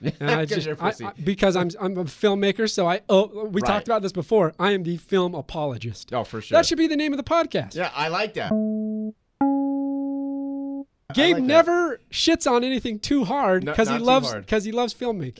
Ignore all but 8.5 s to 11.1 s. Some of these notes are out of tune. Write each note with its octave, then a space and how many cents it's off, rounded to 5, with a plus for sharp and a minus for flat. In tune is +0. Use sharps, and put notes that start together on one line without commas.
A3 -35
C#4 -5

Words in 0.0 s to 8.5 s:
I just I- pussy. I- because I'm I'm a filmmaker, so I oh we Right. talked about this before. I am the film apologist. oh, for sure. That should be the name of the podcast. yeah, I like that.